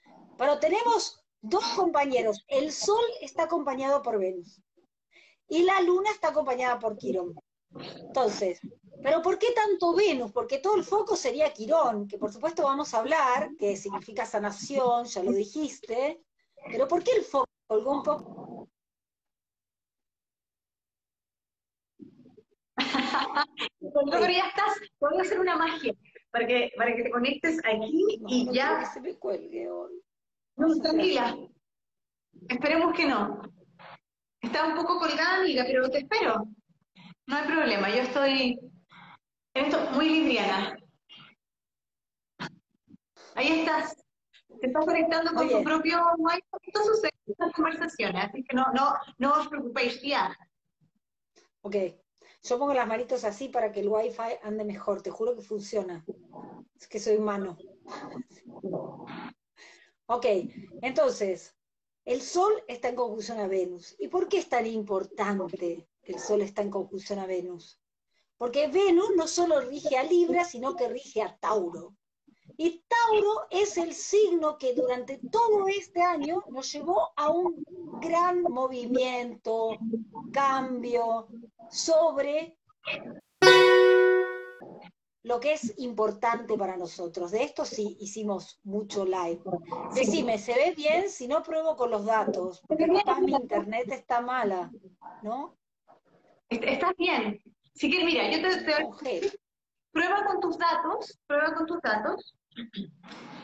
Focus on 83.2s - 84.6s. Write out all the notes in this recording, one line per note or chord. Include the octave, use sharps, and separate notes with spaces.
F#4 B4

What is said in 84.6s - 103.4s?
lo que es importante para nosotros. De esto sí hicimos mucho live. Decime, ¿se ve bien? Si no, pruebo con los datos, porque capaz mi internet está mala, ¿no? Estás bien. Así que mira, yo te, te prueba con tus datos, prueba con tus datos.